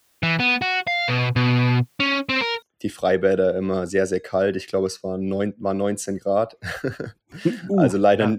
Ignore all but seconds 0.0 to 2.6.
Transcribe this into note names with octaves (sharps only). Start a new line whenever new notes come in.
E3
B3
F#4
F5
B2
B2
C#4
C4
A#4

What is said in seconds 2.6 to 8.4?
die Freibäder immer sehr, sehr kalt. Ich glaube, es waren neun war 19 Grad. Uh, Also, leider ja.